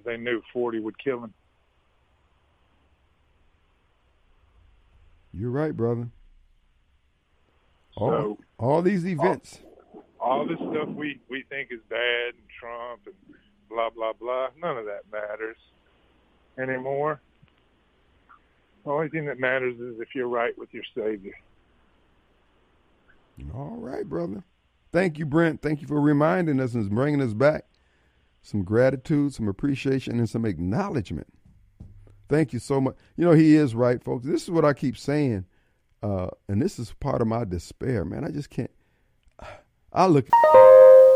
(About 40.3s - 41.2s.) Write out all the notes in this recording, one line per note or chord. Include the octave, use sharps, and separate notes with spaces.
A#5
D#5
C5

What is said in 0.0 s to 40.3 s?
they knew 40 would kill him. You're right, brother. All, So- all these events. All this stuff we, we think is bad and Trump and blah, blah, blah, none of that matters anymore. The only thing that matters is if you're right with your Savior. All right, brother. Thank you, Brent. Thank you for reminding us and bringing us back some gratitude, some appreciation, and some acknowledgement. Thank you so much. You know, he is right, folks. This is what I keep saying, uh, and this is part of my despair, man. I just can't. I look